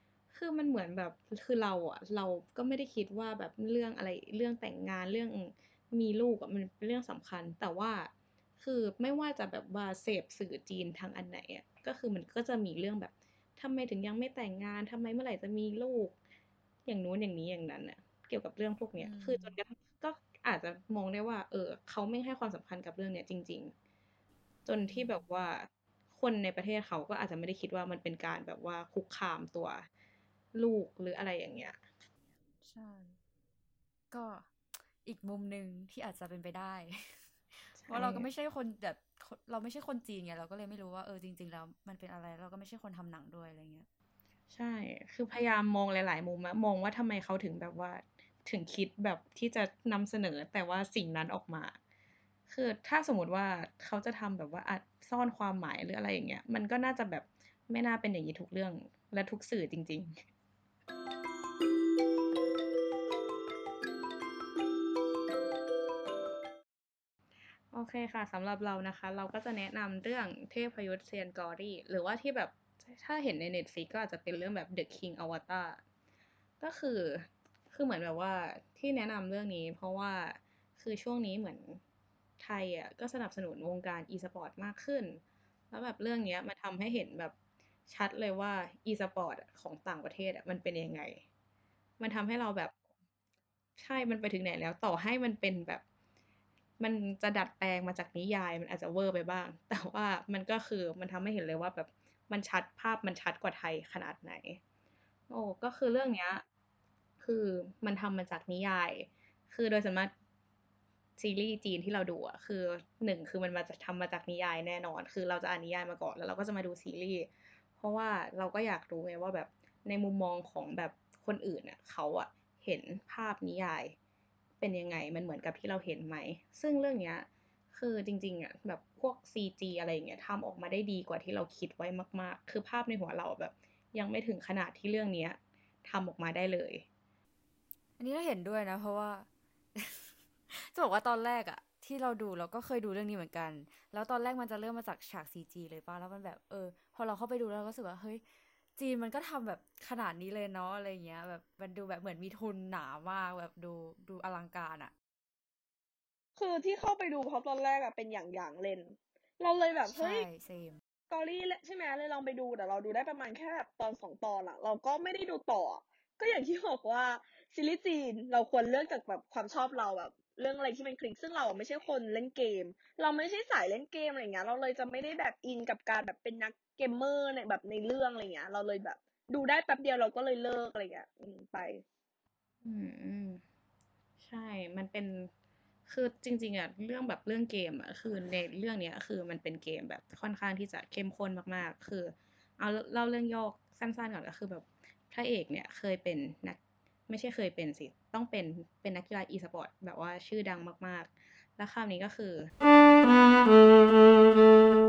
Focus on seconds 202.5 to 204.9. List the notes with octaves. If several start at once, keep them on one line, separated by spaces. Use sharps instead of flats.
D4
B3
A3
A3
A3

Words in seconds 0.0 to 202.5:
คือมันเหมือนแบบคือเราอะ เราก็ไม่ได้คิดว่าแบบเรื่องอะไรเรื่องแต่งงานเรื่องมีลูกอะมันเป็นเรื่องสำคัญ แต่ว่าคือไม่ว่าจะแบบว่าเสพสื่อจีนทางอันไหนอะก็คือมันก็จะมีเรื่องแบบทำไมถึงยังไม่แต่งงานทำไมเมื่อไหร่จะมีลูกอย่างนู้นอย่างนี้อย่างนั้นอะเกี่ยวกับเรื่องพวกเนี้ยอืมคือจนกระทั่งก็อาจจะมองได้ว่า เออ เขาไม่ให้ความสำคัญกับเรื่องเนี้ยจริงๆ จนที่แบบว่าคนในประเทศเขาก็อาจจะไม่ได้คิดว่ามันเป็นการแบบว่าคุกคามตัวลูกหรืออะไรอย่างเงี้ยใช่ก็อีกมุมหนึ่งที่อาจจะเป็นไปได้เพราะเราก็ไม่ใช่คนแบบเราไม่ใช่คนจีนไงเราก็เลยไม่รู้ว่าเออจริง ๆ แล้วมันเป็นอะไรเราก็ไม่ใช่คนทำหนังด้วยอะไรเงี้ยใช่คือพยายามมองหลาย ๆ มุมอะมองว่าทำไมเขาถึงแบบว่าถึงคิดแบบที่จะนำเสนอแต่ว่าสิ่งนั้นออกมาคือถ้าสมมติว่าเขาจะทำแบบว่าอัดซ่อนความหมายหรืออะไรอย่างเงี้ย มันก็น่าจะแบบไม่น่าเป็นอย่างนี้ทุกเรื่องและทุกสื่อจริง ๆโอเคค่ะสำหรับเรานะคะ เราก็จะแนะนำเรื่องเทพยุทธเซียนกอรี่หรือว่าที่แบบ ถ้าเห็นใน Netflix ก็อาจจะเป็นเรื่องแบบ The King Avatar ก็คือคือเหมือนแบบว่าที่แนะนำเรื่องนี้ เพราะว่าคือช่วงนี้เหมือน ไทยอะก็สนับสนุนวงการ e-sport มากขึ้น แล้วแบบเรื่องเนี้ยมันทำให้เห็นแบบชัดเลยว่า e-sport ของต่างประเทศอะมันเป็นยังไง มันทำให้เราแบบใช่มันไปถึงไหนแล้วต่อให้มันเป็นแบบมันจะดัดแปลงมาจากนิยาย มันอาจจะเวอร์ไปบ้าง แต่ว่ามันก็คือมันทำให้เห็นเลยว่าแบบมันชัดภาพมันชัดกว่าไทยขนาดไหนโอ้ก็คือเรื่องเนี้ยคือมันทำมาจากนิยายคือโดยสามารถซีรีส์จีนที่เราดูอะคือหนึ่งคือมันมาจะทำมาจากนิยายแน่นอน คือเราจะอ่านนิยายมาก่อนแล้วเราก็จะมาดูซีรีส์เพราะว่าเราก็อยากรู้ไงว่าแบบในมุมมองของแบบคนอื่นอะเขาอะเห็นภาพนิยายเป็นยังไงมันเหมือนกับที่เราเห็นไหมซึ่งเรื่องเนี้ย คือจริงๆอะแบบพวก CG อะไรอย่างเงี้ยทำออกมาได้ดีกว่าที่เราคิดไว้ มาก ๆ คือภาพในหัวเราแบบยังไม่ถึงขนาดที่เรื่องเนี้ยทำออกมาได้เลยอันนี้เราเห็นด้วยนะ เพราะว่าจะบอกว่าตอนแรกอะที่เราดูเราก็เคยดูเรื่องนี้เหมือนกันแล้วตอนแรกมันจะเริ่มมาจากฉากซีจีเลยป่ะ แล้วมันแบบเออ พอเราเข้าไปดูแล้วเราก็รู้สึกว่าเฮ้ยจีนมันก็ทำแบบขนาดนี้เลยเนาะอะไรเงี้ย แบบมันดูแบบเหมือนมีทุนหนามากแบบดูดูอลังการอะคือที่เข้าไปดูเพราะตอนแรกอะเป็นอย่างอย่างเล่นเราเลยแบบเฮ้ใช่ยเซมกอรี่ใช่ไหมเลยลองไปดูแต่เราดูได้ประมาณแค่แบบตอนสองตอนอะเราก็ไม่ได้ดูต่อก็อย่างที่บอกว่าซีรีส์จีนเราควรเลือกจากแบบความชอบเราแบบเรื่องอะไรที่มันคลิกซึ่งเราไม่ใช่คนเล่นเกมเราไม่ใช่สายเล่นเกมอะไรเงี้ยเราเลยจะไม่ได้แบบอินกับการแบบเป็นนักเกมเมอร์ในแบบในเรื่องอะไรเงี้ย เราเลยแบบดูได้แป๊บเดียวเราก็เลยเลิกอะไรเงี้ยไปอืมใช่ มันเป็นคือจริง ๆอะเรื่องแบบเรื่องเกมอะคือในเรื่องเนี้ย คือมันเป็นเกมแบบค่อนข้างที่จะเข้มข้นมากๆ คือเอาเล่าเรื่องย่อสั้นๆก่อนก็คือแบบพระเอกเนี่ยเคยเป็นนักไม่ใช่เคยเป็นสิ ต้องเป็นเป็นนักกีฬาอีสปอร์ตแบบว่าชื่อดังมากๆ แล้วคราวนี้ก็คือ